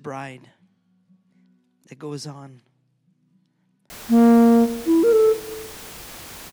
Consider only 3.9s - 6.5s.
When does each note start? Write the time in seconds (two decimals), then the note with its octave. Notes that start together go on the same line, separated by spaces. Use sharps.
4.10 A#3
4.87 E4
5.03 A#4
5.12 A4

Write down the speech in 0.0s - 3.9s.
bride. It goes on.